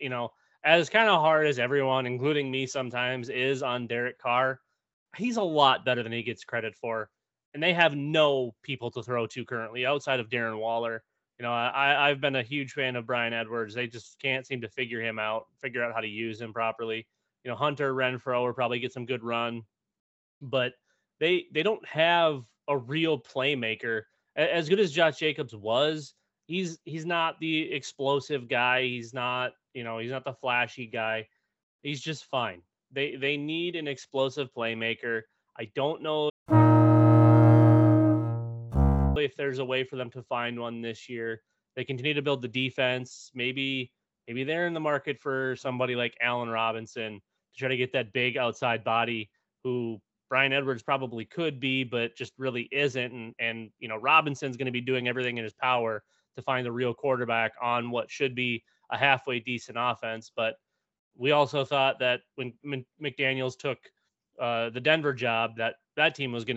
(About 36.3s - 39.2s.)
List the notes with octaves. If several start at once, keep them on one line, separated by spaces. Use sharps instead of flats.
A#2 D#4
C#2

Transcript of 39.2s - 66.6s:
if there's a way for them to find one this year. They continue to build the defense. Maybe maybe they're in the market for somebody like Allen Robinson to try to get that big outside body who Bryan Edwards probably could be, but just really isn't. And and you know Robinson's going to be doing everything in his power to find the real quarterback on what should be a halfway decent offense. But we also thought that when McDaniel's took uh, the Denver job, that that team was going